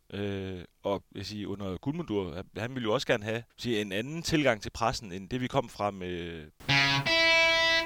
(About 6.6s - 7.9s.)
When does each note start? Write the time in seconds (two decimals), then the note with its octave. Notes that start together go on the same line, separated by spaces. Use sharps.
6.69 C#3
7.07 E4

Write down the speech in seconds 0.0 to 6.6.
Øh, og jeg siger, under Gudmundur, han ville jo også gerne have sige, en anden tilgang til pressen, end det vi kom fra med,